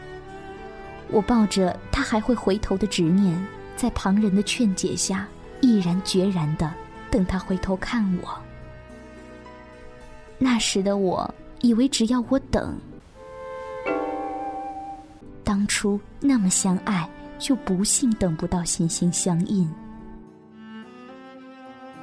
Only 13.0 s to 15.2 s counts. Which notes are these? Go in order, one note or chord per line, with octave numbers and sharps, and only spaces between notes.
A4 C5
D4 D#4 G4 B4 C#5 E5 G5